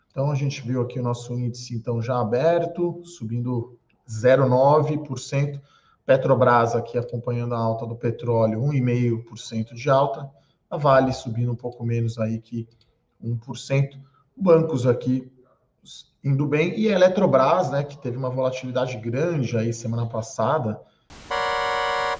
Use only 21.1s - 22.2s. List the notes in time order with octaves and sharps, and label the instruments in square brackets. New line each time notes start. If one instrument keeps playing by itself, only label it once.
[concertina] A#4 C#5 D5 F#5 B5 C6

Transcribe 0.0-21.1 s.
Então a gente viu aqui o nosso índice então já aberto, subindo 0,9%. Petrobras aqui acompanhando a alta do petróleo, 1,5% de alta. A Vale subindo um pouco menos aí que 1%. Bancos aqui indo bem e a Eletrobras, né, que teve uma volatilidade grande aí semana passada